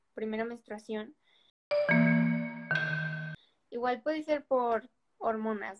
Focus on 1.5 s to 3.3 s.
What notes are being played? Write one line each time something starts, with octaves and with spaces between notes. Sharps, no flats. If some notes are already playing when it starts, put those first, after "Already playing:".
D5
E3 A#3
D#3 G6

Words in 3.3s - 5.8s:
Igual puede ser por hormonas,